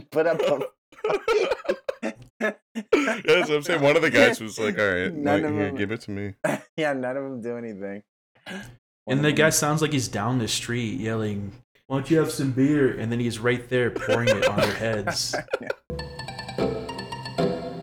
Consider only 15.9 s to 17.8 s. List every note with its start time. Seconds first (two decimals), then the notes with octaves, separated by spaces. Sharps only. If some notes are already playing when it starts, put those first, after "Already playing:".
Already playing: D2 E3
15.99 A5
16.19 A5
16.28 G5
16.39 A5
16.49 G5
16.59 C2 A#2 A3 C4
16.89 A#5
16.99 A5
17.12 A#5
17.26 A5
17.38 E2 C3 E3 G3 F5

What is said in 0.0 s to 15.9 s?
put up a yeah, so I'm saying one of the guys was like, "All right, None like, of here, them- give it to me." Yeah, none of them do anything. One And of the them- guy sounds like he's down the street yelling, "Why don't you have some beer?" And then he's right there pouring it on their heads.